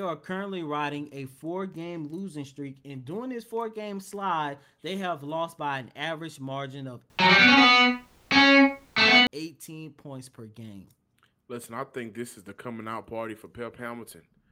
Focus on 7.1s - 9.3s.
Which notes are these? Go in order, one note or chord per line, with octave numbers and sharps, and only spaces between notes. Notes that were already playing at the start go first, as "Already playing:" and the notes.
F#3
G3
B3
C#4
B3
C#4
A3
B3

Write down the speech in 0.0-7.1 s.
are currently riding a four game losing streak. And during this four game slide, they have lost by an average margin of